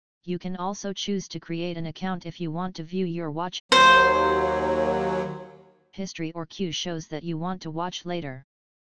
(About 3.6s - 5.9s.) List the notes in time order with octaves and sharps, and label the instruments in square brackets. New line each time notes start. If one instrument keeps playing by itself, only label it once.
[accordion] D#2 F#3 [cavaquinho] C5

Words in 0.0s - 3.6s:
you can also choose to create an account if you want to view your watch